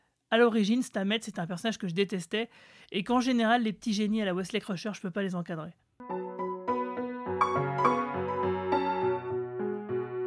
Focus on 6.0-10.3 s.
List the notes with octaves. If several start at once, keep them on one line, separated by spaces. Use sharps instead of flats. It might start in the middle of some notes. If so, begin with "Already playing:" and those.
Already playing: B3
F#3 A5
F#3 B5
B3 B5
B3
F#2
C#6
C#3
B5
B3 C#6
F#2
B5
F#2
C#4 A5
B2
B2
G#3
B2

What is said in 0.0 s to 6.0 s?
à l'origine, Stamets, c'est un personnage que je détestais, et qu'en général, les petits génies à la Wesley Crusher, je peux pas les encadrer.